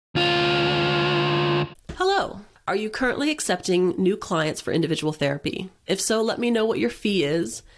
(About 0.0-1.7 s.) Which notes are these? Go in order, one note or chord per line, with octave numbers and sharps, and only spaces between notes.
D2 F4